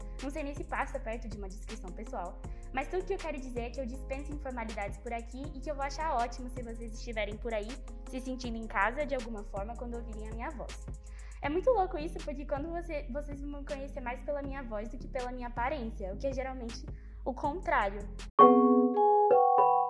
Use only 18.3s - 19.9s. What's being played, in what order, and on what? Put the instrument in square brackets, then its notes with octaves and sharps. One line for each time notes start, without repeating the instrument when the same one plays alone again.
[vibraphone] B3 C4 G#4 [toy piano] B4 F#5 C#6
[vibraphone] G#4 G#5
[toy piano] B4 [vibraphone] F#5 G5 C#6
[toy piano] B5